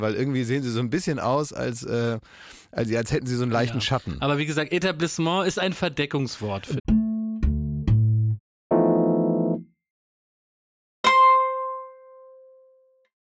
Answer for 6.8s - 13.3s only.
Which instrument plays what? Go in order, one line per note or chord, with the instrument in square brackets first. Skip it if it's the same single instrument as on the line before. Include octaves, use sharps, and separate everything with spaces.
[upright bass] A3
D2
A2
[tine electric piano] E3 F3 A3 B3 D#4 F4
[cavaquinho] C5 C6